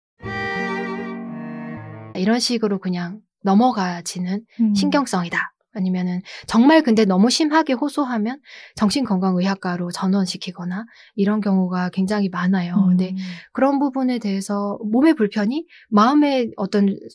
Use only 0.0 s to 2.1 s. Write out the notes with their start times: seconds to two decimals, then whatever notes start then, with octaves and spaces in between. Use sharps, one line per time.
0.23 F1 A2 G#3 G4 A#4
0.56 F#3 A#3
1.28 D#3
1.77 A2